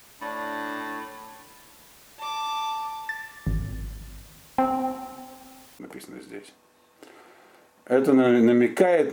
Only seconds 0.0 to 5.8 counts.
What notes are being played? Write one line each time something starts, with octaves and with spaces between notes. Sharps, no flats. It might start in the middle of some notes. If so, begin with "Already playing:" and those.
A2 D4
A5 D6
A6
G#1
C4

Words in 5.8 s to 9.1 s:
написано здесь. Это намекает